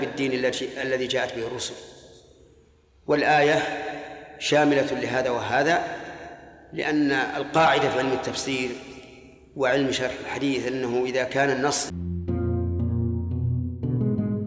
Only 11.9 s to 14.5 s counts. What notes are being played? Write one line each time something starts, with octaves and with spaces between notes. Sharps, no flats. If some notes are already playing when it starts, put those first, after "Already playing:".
Already playing: F2 F3
F2 A#2 F3
A#2
B2
B2 D3
G#2 G#3
G#2 G#3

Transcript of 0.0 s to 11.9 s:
بالدين الذي جاءت به الرسل. والآية شاملة لهذا وهذا لأن القاعدة في علم التفسير وعلم شرح الحديث أنه إذا كان النص